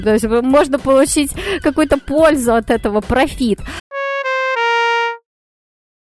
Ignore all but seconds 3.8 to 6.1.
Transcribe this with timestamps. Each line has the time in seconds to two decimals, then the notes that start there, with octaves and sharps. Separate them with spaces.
3.93 C#5
4.24 C5
4.56 A#4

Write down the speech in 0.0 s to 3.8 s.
То есть можно получить какую-то пользу от этого, профит.